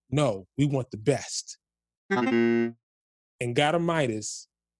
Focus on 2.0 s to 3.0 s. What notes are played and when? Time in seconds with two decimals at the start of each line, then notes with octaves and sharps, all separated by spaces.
2.11 G3
2.16 B2
2.21 A#2
2.26 C4
2.31 A#2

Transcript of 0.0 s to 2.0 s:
no, we want the best.